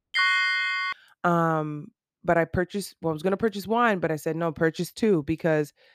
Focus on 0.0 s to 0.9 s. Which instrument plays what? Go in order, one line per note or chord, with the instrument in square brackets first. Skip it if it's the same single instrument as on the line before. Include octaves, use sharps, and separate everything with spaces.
[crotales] C#6 F#6 A#6 C7 G7